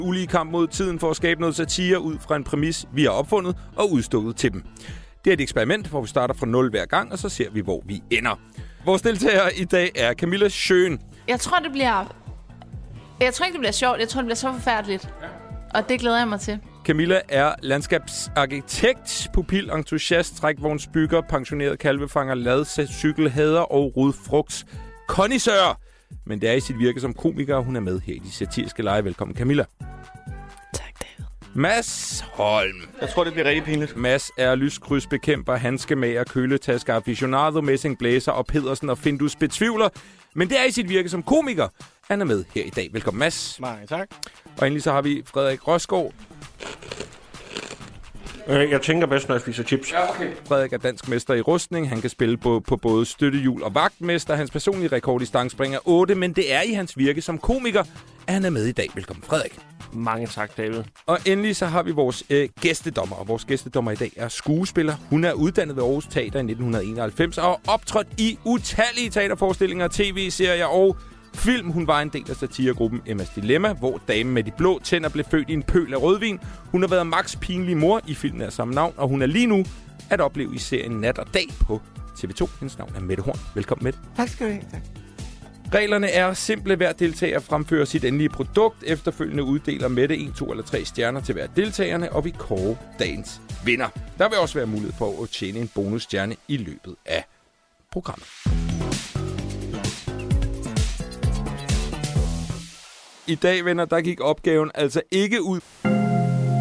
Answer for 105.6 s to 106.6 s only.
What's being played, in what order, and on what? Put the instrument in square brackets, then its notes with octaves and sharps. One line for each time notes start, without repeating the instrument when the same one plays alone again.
[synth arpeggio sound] C3 F3 G#3 F5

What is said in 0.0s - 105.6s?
ulige kamp mod tiden for at skabe noget satire ud fra en præmis, vi har opfundet og udstået til dem. Det er et eksperiment, hvor vi starter fra 0 hver gang, og så ser vi, hvor vi ender. Vores deltager i dag er Camilla Schøn. Jeg tror, det bliver... Jeg tror ikke, det bliver sjovt. Jeg tror, det bliver så forfærdeligt. Og det glæder jeg mig til. Camilla er landskabsarkitekt, pupil, entusiast, trækvognsbygger, pensioneret kalvefanger, lad, cykelhader og rodfrugts connoisseur. Men det er i sit virke som komiker, og hun er med her i de satiriske lege. Velkommen, Camilla. Tak, David. Mads Holm. Jeg tror, det bliver rigtig pinligt. Mads er lyskrydsbekæmper, handskemager, køletasker, aficionado, messingblæser og Pedersen og Findus betvivler. Men det er i sit virke som komiker. Han er med her i dag. Velkommen, Mads. Mange tak. Og endelig så har vi Frederik Rosgaard. Øh, Jeg tænker bedst, når jeg spiser chips. Ja, okay. Frederik er dansk mester i rustning. Han kan spille på, på både støttehjul og vagtmester. Hans personlige rekord i stangspring er 8, men det er i hans virke som komiker, at han er med i dag. Velkommen, Frederik. Mange tak, David. Og endelig så har vi vores øh, gæstedommer, og vores gæstedommer i dag er skuespiller. Hun er uddannet ved Aarhus Teater i 1991 og optrådt i utallige teaterforestillinger, tv-serier og film. Hun var en del af satiregruppen Emmas Dilemma, hvor damen med de blå tænder blev født i en pøl af rødvin. Hun har været Max pinlig mor i filmen af samme navn, og hun er lige nu at opleve i serien Nat og Dag på TV2. Hendes navn er Mette Horn. Velkommen, Mette. Tak skal du have. Tak. Reglerne er simple. Hver deltager fremfører sit endelige produkt. Efterfølgende uddeler Mette en, to eller tre stjerner til hver deltagerne, og vi kårer dagens vinder. Der vil også være mulighed for at tjene en bonusstjerne i løbet af programmet. I dag, venner, der gik opgaven altså ikke ud